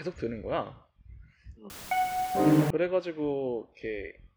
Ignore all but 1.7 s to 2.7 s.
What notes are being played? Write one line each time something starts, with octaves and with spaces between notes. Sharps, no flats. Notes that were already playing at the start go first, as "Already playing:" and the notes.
F#5
D3 D#3 G3 C4 D#4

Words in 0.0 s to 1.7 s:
계속 드는 거야. 음.